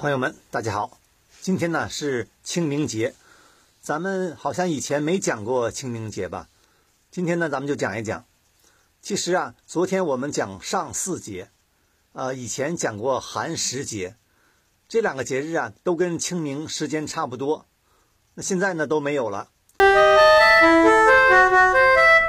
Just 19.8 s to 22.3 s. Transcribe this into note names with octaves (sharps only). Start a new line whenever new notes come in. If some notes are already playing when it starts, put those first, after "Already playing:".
Already playing: G4
D#5
A5
E5
E4
A4
C5
F#4
F#4
C5
E5